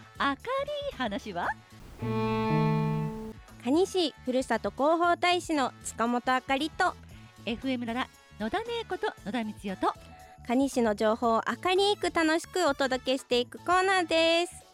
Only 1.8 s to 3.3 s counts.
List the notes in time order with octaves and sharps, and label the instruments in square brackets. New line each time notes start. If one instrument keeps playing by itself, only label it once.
[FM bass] A#2 [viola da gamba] A3
[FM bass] D#3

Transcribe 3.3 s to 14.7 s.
蟹市ふるさと広報大使の塚本あかりと FM なら野田姉子と野田光代と 蟹市の情報を明るく楽しくお届けしていくコーナーです。